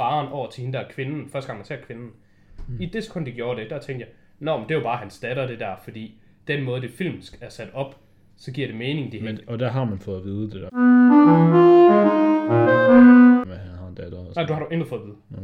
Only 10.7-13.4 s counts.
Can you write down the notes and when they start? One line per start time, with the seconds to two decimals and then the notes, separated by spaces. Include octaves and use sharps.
10.74 B3
11.10 D4
11.26 E3
11.52 F4
11.89 G#3
12.05 D#4
12.49 A#2
12.67 C5
12.89 B3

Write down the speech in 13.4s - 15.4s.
med, at han har en datter. Og Nej, du har du intet fået at vide.